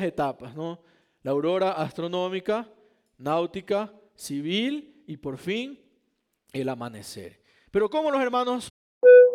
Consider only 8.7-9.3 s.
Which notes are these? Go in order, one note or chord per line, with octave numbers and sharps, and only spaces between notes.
B4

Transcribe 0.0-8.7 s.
etapas, ¿no? La aurora astronómica, náutica, civil y por fin el amanecer. Pero ¿cómo los hermanos